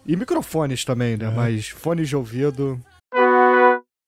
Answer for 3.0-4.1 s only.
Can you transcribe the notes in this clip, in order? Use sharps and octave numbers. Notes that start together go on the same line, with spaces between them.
B3 F#4 B4
B4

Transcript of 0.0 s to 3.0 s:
E microfones também, né? Mas fones de ouvido.